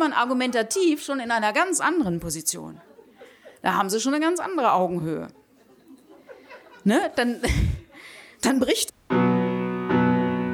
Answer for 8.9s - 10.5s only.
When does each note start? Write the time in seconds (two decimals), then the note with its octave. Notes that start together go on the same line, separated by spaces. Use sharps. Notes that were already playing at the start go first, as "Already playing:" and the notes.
9.10 B2 F#3 B3
9.89 B2 F#3 B3